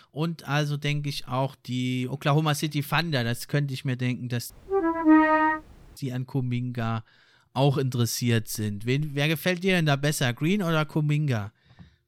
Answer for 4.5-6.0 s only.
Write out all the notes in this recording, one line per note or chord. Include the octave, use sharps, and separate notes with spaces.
G4
E4
E4
D#4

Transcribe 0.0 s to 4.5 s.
und also denke ich auch die Oklahoma City Thunder, das könnte ich mir denken, dass